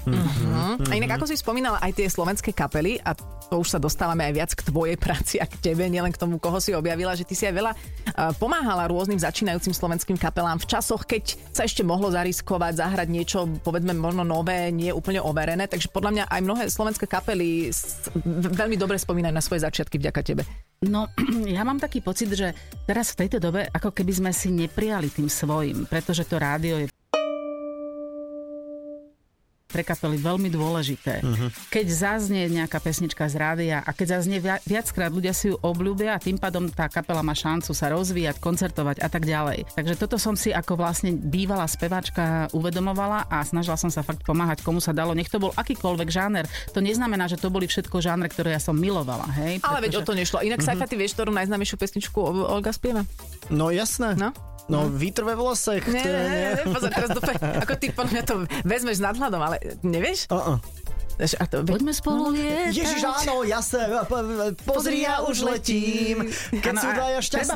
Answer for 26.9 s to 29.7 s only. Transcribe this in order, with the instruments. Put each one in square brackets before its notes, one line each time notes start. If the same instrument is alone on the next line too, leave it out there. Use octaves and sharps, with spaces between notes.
[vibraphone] D4 D5 [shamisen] D#5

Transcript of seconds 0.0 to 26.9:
Uh-huh. A inak ako si spomínala aj tie slovenské kapely a to už sa dostávame aj viac k tvojej práci a k tebe, nielen k tomu, koho si objavila, že ty si aj veľa uh, pomáhala rôznym začínajúcim slovenským kapelám v časoch, keď sa ešte mohlo zariskovať, zahrať niečo, povedzme možno nové, nie úplne overené, takže podľa mňa aj mnohé slovenské kapely veľmi dobre spomínajú na svoje začiatky vďaka tebe. No, ja mám taký pocit, že teraz v tejto dobe ako keby sme si neprijali tým svojim, pretože to rádio je